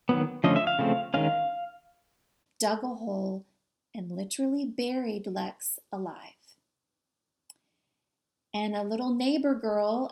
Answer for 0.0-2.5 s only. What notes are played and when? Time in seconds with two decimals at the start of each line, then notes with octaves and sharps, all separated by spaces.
0.09 D#3 F#3 B3
0.44 D3 F3 A3 C#4 D#5
0.56 E5
0.67 F5
0.79 C#3 F3 A3 C4
1.14 D#3 G#3 C#4 F5